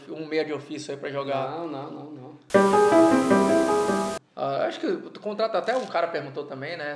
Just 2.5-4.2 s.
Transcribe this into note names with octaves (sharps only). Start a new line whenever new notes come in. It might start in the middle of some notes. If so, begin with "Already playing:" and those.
G3
G#4
E4
C4
G3
E4
G#4
G3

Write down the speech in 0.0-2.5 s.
um meia de ofício aí para jogar? Não, não, não, não.